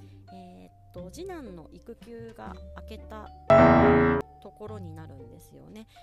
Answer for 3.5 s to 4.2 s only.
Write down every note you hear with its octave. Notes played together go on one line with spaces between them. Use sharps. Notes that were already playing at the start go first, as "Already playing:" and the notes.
Already playing: F#1 E5
E2
C#3